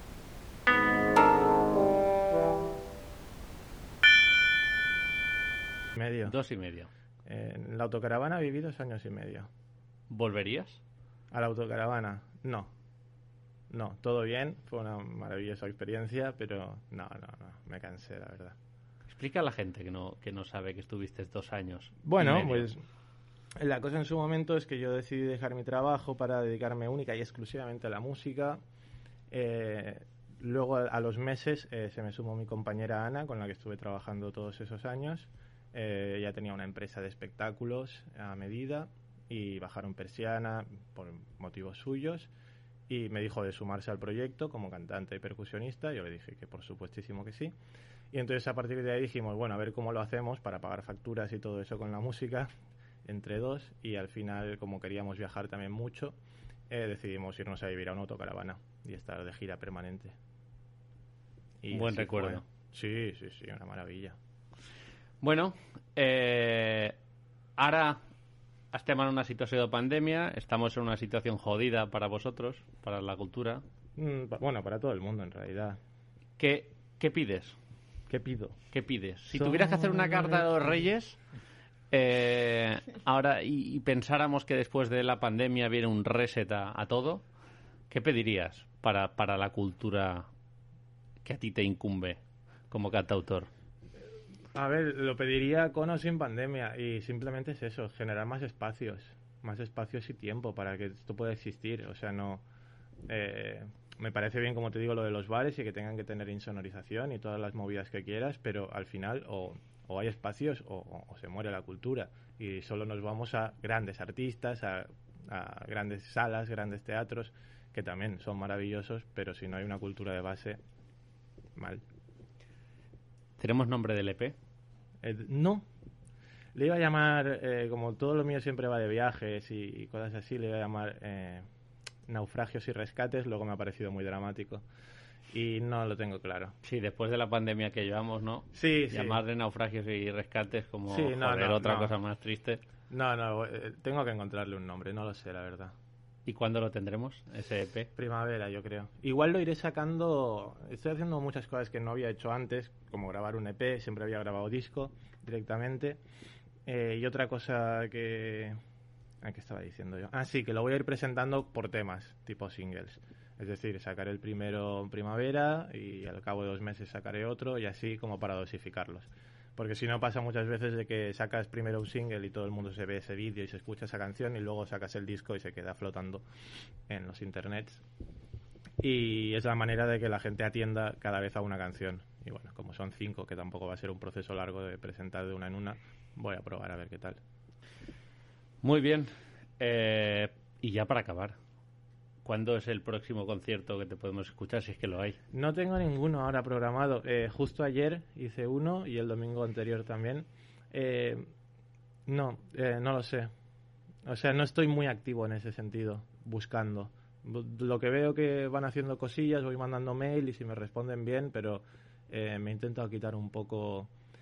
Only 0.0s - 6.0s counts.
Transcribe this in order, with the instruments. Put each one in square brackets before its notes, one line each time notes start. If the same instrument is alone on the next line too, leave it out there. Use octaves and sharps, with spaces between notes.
[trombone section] G#1 G#2 [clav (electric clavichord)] B3
[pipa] D4 A4 A#4
[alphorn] G3
[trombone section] E3
[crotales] F#6 A6 D7 G7